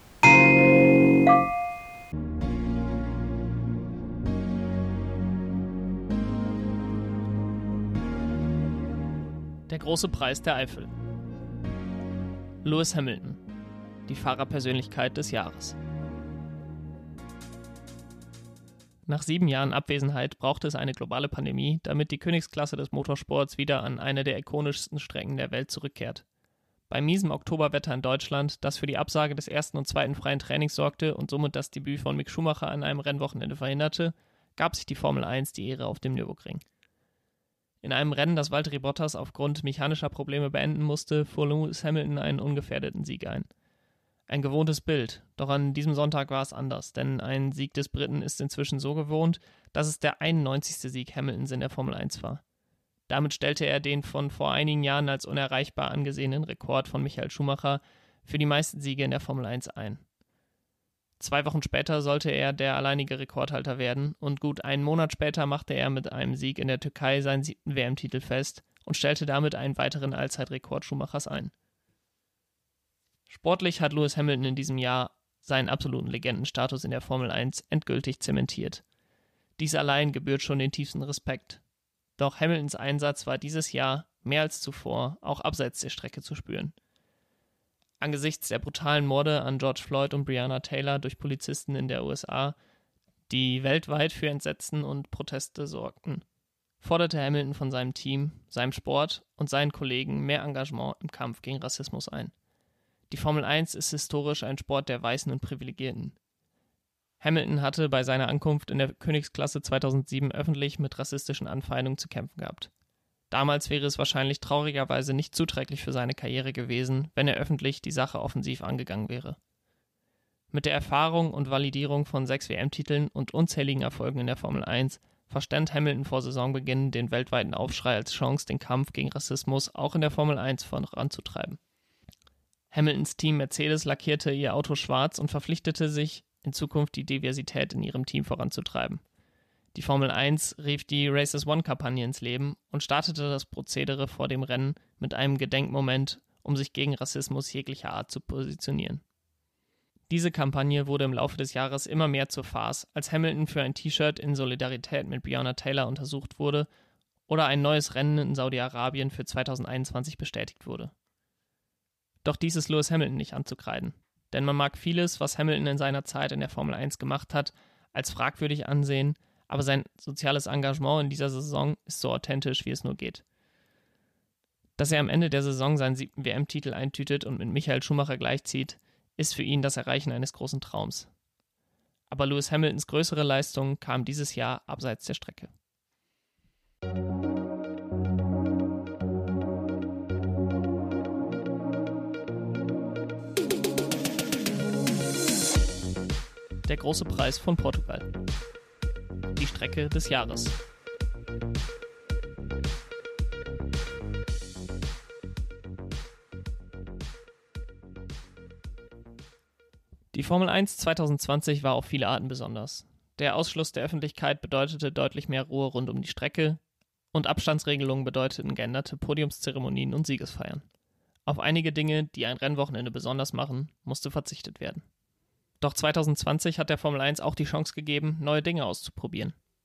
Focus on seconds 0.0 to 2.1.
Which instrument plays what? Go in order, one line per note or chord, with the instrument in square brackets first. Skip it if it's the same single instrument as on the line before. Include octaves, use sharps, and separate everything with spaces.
[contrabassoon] F#1 [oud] C#3 F3 [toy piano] A#5 [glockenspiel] C7 D#7
[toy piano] F5 D6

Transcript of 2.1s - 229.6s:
Der große Preis der Eifel. Lewis Hamilton, die Fahrerpersönlichkeit des Jahres. Nach sieben Jahren Abwesenheit brauchte es eine globale Pandemie, damit die Königsklasse des Motorsports wieder an eine der ikonischsten Strecken der Welt zurückkehrt. Bei miesem Oktoberwetter in Deutschland, das für die Absage des ersten und zweiten freien Trainings sorgte und somit das Debüt von Mick Schumacher an einem Rennwochenende verhinderte, gab sich die Formel 1 die Ehre auf dem Nürburgring. In einem Rennen, das Valtteri Bottas aufgrund mechanischer Probleme beenden musste, fuhr Lewis Hamilton einen ungefährdeten Sieg ein. Ein gewohntes Bild, doch an diesem Sonntag war es anders, denn ein Sieg des Briten ist inzwischen so gewohnt, dass es der 91. Sieg Hamiltons in der Formel 1 war. Damit stellte er den von vor einigen Jahren als unerreichbar angesehenen Rekord von Michael Schumacher für die meisten Siege in der Formel 1 ein. Zwei Wochen später sollte er der alleinige Rekordhalter werden und gut einen Monat später machte er mit einem Sieg in der Türkei seinen siebten WM-Titel fest und stellte damit einen weiteren Allzeitrekord Schumachers ein. Sportlich hat Lewis Hamilton in diesem Jahr seinen absoluten Legendenstatus in der Formel 1 endgültig zementiert. Dies allein gebührt schon den tiefsten Respekt. Doch Hamiltons Einsatz war dieses Jahr mehr als zuvor auch abseits der Strecke zu spüren angesichts der brutalen Morde an George Floyd und Breonna Taylor durch Polizisten in der USA, die weltweit für Entsetzen und Proteste sorgten, forderte Hamilton von seinem Team, seinem Sport und seinen Kollegen mehr Engagement im Kampf gegen Rassismus ein. Die Formel 1 ist historisch ein Sport der Weißen und Privilegierten. Hamilton hatte bei seiner Ankunft in der Königsklasse 2007 öffentlich mit rassistischen Anfeindungen zu kämpfen gehabt. Damals wäre es wahrscheinlich traurigerweise nicht zuträglich für seine Karriere gewesen, wenn er öffentlich die Sache offensiv angegangen wäre. Mit der Erfahrung und Validierung von sechs WM-Titeln und unzähligen Erfolgen in der Formel 1 verstand Hamilton vor Saisonbeginn den weltweiten Aufschrei als Chance, den Kampf gegen Rassismus auch in der Formel 1 voranzutreiben. Hamiltons Team Mercedes lackierte ihr Auto schwarz und verpflichtete sich, in Zukunft die Diversität in ihrem Team voranzutreiben. Die Formel 1 rief die Races One-Kampagne ins Leben und startete das Prozedere vor dem Rennen mit einem Gedenkmoment, um sich gegen Rassismus jeglicher Art zu positionieren. Diese Kampagne wurde im Laufe des Jahres immer mehr zur Farce, als Hamilton für ein T-Shirt in Solidarität mit Breonna Taylor untersucht wurde oder ein neues Rennen in Saudi-Arabien für 2021 bestätigt wurde. Doch dies ist Lewis Hamilton nicht anzukreiden. Denn man mag vieles, was Hamilton in seiner Zeit in der Formel 1 gemacht hat, als fragwürdig ansehen, aber sein soziales Engagement in dieser Saison ist so authentisch, wie es nur geht. Dass er am Ende der Saison seinen siebten WM-Titel eintütet und mit Michael Schumacher gleichzieht, ist für ihn das Erreichen eines großen Traums. Aber Lewis Hamiltons größere Leistung kam dieses Jahr abseits der Strecke. Der große Preis von Portugal die Strecke des Jahres. Die Formel 1 2020 war auf viele Arten besonders. Der Ausschluss der Öffentlichkeit bedeutete deutlich mehr Ruhe rund um die Strecke und Abstandsregelungen bedeuteten geänderte Podiumszeremonien und Siegesfeiern. Auf einige Dinge, die ein Rennwochenende besonders machen, musste verzichtet werden. Doch 2020 hat der Formel 1 auch die Chance gegeben, neue Dinge auszuprobieren.